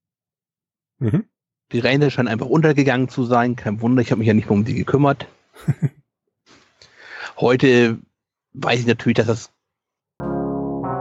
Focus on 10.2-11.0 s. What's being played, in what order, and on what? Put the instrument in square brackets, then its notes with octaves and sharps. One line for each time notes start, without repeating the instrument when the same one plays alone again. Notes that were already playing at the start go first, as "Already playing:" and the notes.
Already playing: [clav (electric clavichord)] C#2 C#3 F3
C3 F#3